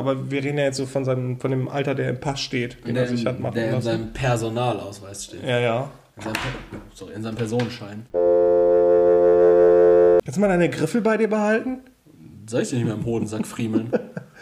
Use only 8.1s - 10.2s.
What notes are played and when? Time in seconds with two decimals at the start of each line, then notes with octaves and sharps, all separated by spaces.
8.14 F2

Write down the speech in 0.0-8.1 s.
Aber wir reden ja jetzt so von, seinem, von dem Alter, der im Pass steht, den der, er sich hat machen der in lassen. seinem Personalausweis steht. Ja, ja. In, seinem, sorry, in seinem Personenschein.